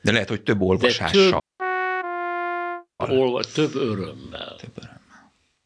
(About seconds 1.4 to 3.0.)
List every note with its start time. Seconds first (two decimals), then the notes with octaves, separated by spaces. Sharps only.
1.60 F#4
2.03 F4